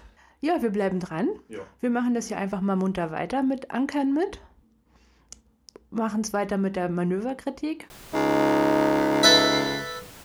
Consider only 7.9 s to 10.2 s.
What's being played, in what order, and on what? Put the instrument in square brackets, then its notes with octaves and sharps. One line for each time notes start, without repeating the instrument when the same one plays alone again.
[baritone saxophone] C#2 [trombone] D#4
[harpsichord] A4 B4 E5